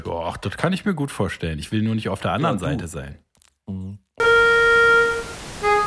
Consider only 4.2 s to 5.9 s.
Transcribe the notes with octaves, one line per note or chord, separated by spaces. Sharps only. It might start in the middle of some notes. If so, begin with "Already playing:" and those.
Already playing: A#4
G#4